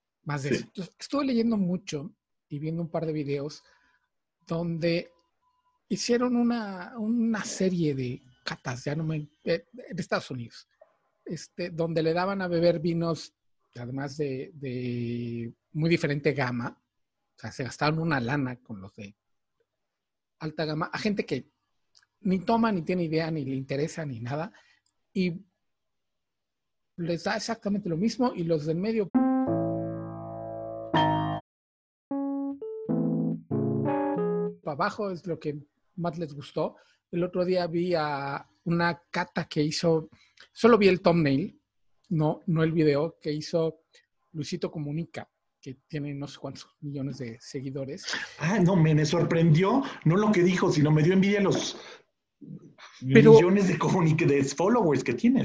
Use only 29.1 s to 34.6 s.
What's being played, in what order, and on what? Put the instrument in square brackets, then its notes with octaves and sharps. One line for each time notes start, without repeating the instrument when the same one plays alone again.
[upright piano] C4
A1
G#1 A#5 A6 G7
[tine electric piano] C#4
A4
E3 A3 B3 C4
A2 C#3 A3 F4
D4 G4 C#5 G#5 A#5
F3 G#4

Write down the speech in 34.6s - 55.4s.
para abajo es lo que más les gustó. El otro día vi a una cata que hizo, solo vi el thumbnail, no, no el video, que hizo Luisito Comunica, que tiene no sé cuántos millones de seguidores. Ah, no, me, sorprendió, no lo que dijo, sino me dio envidia los millones de, de followers que tiene.